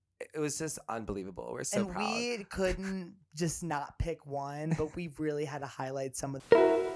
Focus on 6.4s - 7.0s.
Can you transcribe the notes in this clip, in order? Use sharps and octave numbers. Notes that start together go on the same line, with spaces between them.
E4 F#4 A#4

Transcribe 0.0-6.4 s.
it was just unbelievable. We're so proud. and proud. we couldn't just not pick one, but we really had to highlight some of